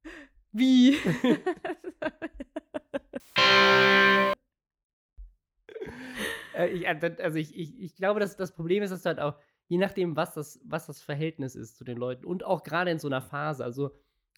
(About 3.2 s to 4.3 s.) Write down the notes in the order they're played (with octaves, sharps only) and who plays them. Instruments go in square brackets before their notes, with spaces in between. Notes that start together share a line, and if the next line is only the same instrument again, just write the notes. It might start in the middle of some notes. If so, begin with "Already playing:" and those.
[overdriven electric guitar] G3 C5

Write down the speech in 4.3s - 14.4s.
Äh, ich, äh, also ich, ich, ich glaube, dass das Problem ist, dass du halt auch, je nachdem, was das, was das Verhältnis ist zu den Leuten und auch gerade in so einer Phase, also